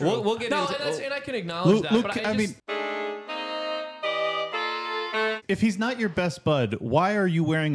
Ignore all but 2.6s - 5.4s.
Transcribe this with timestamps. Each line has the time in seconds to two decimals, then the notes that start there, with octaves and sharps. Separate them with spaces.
2.67 G#3 A3 D4 D#4 G#4
3.27 A#3 C4 D#4 D#5
4.02 E3 G4 D5 D#5
4.53 A#3 F4 A4
5.12 A3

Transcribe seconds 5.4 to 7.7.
if he's not your best bud, why are you wearing